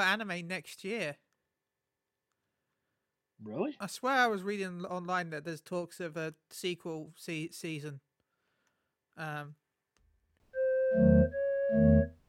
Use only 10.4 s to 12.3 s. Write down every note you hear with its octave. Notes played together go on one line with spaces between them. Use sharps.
C5
E2 D#3 F#3 A3
C#5
E2 D#3 A3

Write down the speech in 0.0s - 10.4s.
anime next year. really I swear I was reading online that there's talks of a sequel se- season. Um,